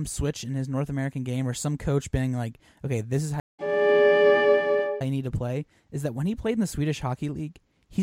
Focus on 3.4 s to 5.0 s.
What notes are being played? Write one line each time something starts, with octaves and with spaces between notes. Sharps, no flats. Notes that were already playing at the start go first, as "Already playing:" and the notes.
G#4 D5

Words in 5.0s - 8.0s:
you need to play, is that when he played in the Swedish Hockey League, he